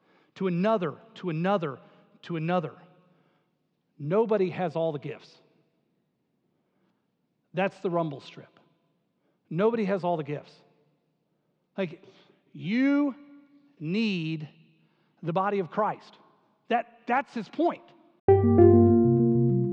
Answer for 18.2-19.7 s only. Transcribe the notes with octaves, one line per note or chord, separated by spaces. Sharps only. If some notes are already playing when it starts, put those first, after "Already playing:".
G2 G4
A#3
G2 F4
A#3
A#3
C3
A#3
C3
G3